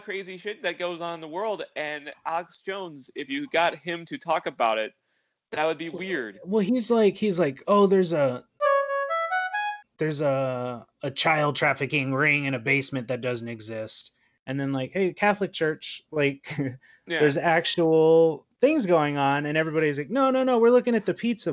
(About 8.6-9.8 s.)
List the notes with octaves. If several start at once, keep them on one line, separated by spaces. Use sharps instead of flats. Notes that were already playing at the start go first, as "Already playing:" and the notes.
D5
C#5
C#5
E5
F#5
G#5